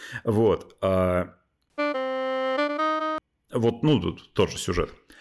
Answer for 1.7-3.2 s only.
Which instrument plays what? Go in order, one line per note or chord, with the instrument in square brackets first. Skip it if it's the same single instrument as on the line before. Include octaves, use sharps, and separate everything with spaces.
[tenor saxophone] D4
C4
D4
D4
D#4
D#4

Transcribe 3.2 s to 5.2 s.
вот, ну, тут тот же сюжет.